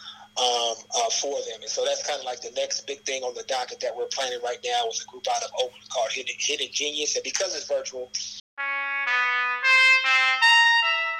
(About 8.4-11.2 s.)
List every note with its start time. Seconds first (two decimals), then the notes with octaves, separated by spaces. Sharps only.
8.58 C#4
9.07 B3
9.64 C5
10.05 C4
10.42 A#5
10.82 E5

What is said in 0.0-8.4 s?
um, uh, for them. And so that's kind of like the next big thing on the docket that we're planning right now with a group out of Oakland called Hidden, Hidden Genius. And because it's virtual,